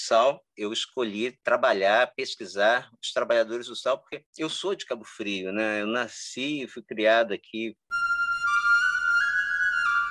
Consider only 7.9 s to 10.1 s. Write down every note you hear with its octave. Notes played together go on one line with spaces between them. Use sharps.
F6
F6
F6
F6
D6
F6
F#6
F6
F6
G#6
F#6
G#6
F#6
F6
D6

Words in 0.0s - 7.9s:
sal, eu escolhi trabalhar, pesquisar os trabalhadores do sal, porque eu sou de Cabo Frio, né? Eu nasci e fui criado aqui,